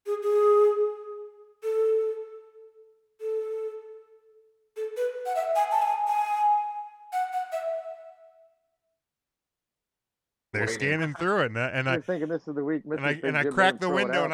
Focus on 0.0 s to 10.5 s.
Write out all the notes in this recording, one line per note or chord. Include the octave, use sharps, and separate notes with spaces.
G#4
G#4
A4
A4
A4
B4
F#5
E5
G#5
A5
G#5
G#5
F#5
F#5
E5